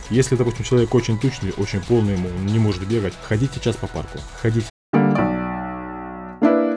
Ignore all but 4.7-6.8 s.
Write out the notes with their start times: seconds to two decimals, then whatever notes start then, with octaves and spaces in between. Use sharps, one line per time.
4.93 D3 G3 A#3 D5
5.15 B1 D5
6.42 A#3 D4 E4 B4